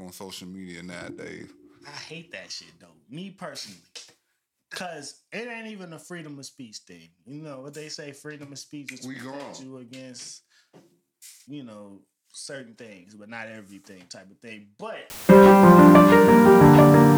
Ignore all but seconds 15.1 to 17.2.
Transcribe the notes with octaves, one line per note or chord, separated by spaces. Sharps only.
G3 C5
G4
F3
D4
D5
A#4
A#3
G4
D3 A#3
D5
A#3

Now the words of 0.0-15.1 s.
on social media nowadays. I hate that shit though. Me personally. Cause it ain't even a freedom of speech thing. You know what they say, freedom of speech is to We protect you against, you know, certain things, but not everything type of thing. But